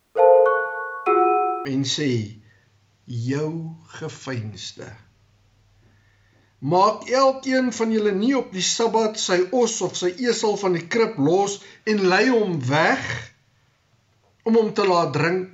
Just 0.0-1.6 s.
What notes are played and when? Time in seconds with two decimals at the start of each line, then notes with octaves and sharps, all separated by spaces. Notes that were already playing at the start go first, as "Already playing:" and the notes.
0.15 A4 A#4 C5 F5 A5
0.46 C#6 F#6
1.06 F4 F#4 G#4 F#5 E6 D#7